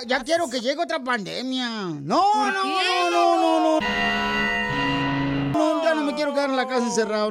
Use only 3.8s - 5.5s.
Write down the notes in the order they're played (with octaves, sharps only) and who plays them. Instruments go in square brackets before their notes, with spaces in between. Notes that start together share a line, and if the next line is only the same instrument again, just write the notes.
[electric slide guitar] G#3 G#4 F5 [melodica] B4 A#5
[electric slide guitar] C#3 E3 C#4